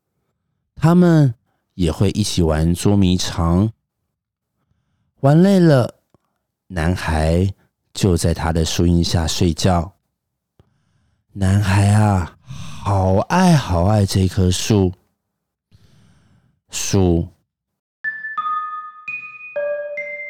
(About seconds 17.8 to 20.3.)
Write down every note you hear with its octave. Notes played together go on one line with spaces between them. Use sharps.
A6
D#6
D#7
D5
C7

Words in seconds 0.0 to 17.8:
他们也会一起玩捉迷藏。玩累了，男孩就在他的树荫下睡觉。男孩啊，好爱好爱这棵树，树